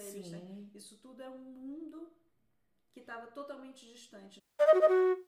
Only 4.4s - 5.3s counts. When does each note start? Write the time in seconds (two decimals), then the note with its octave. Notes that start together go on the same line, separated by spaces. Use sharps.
4.60 D5
4.67 D#5
4.74 F#4
4.81 D#5
4.88 F#4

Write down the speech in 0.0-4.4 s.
Têm, isso tudo é um mundo que estava totalmente distante.